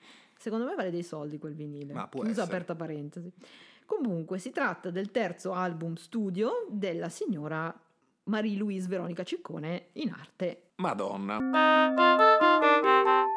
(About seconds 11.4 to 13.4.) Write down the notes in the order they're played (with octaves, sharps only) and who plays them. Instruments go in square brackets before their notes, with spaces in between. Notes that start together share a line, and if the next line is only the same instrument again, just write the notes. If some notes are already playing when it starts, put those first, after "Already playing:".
Already playing: [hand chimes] C4
[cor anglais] D#4 [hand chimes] D#5
[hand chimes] C4
[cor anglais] F4 [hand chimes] D#5
[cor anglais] A4 [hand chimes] D#5
[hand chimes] D#4 [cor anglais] F4
[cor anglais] D4 [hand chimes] A#4
[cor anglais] C4 [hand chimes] G4
[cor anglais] C4 [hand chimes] A5